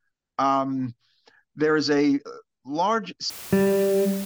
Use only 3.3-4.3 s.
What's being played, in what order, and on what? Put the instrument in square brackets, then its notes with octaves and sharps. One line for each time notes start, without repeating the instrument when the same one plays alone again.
[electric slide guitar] G3